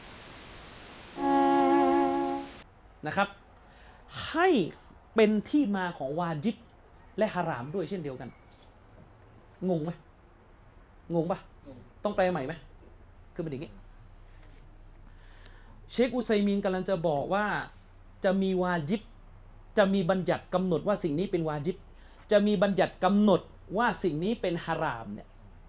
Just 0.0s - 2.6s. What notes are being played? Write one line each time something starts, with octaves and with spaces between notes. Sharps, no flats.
C#4 F4